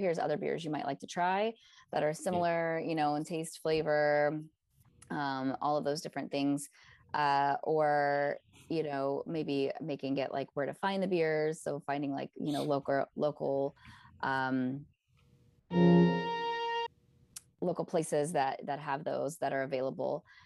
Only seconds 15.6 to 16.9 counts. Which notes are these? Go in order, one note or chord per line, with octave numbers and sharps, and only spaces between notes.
F2 C#3 F3 A#4